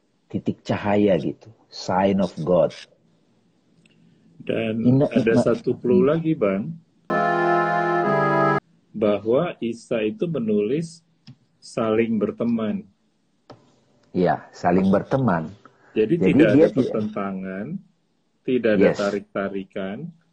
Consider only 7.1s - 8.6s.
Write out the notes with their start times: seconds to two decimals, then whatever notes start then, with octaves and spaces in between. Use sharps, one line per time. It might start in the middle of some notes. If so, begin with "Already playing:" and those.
Already playing: E3 G#3 C4 F4
8.03 D3 G3 C4 E4 G#4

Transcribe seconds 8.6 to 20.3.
bahwa Isa itu menulis saling berteman. Ya, saling berteman. Jadi, Jadi tidak ada pertentangan, tidak ada yes. tarik-tarikan,